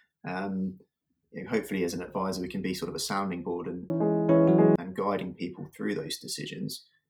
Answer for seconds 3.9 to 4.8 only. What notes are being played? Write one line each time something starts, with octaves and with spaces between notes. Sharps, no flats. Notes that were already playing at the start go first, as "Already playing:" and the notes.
Already playing: E3 C#4 D#4 E4
G#3
E3 C#4 E4
F#3 F#4
G#3